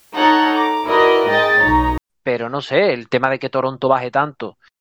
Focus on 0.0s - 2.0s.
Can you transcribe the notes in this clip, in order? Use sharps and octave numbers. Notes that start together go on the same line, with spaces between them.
D#4 A4 C#5 F#5 A5 A#5
A#5 D6
E4 F#4 A#4 B4 D5 D#5
G#2 G#3 D#5 G5 A6
B1 D#4 C#5 A#5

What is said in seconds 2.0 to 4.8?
pero no sé, el tema de que Toronto baje tanto